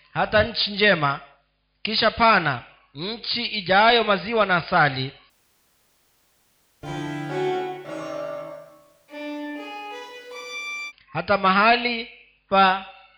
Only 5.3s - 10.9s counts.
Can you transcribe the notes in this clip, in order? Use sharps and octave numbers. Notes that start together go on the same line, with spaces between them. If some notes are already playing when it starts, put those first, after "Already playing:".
D3 F3 E4 F4 G5
A3 C#4 F#4
D#2 C3 C#4 D5
D4
G#4
B4
D6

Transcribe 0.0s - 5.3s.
hata nchi njema. Kisha pana nchi ijayo maziwa na asali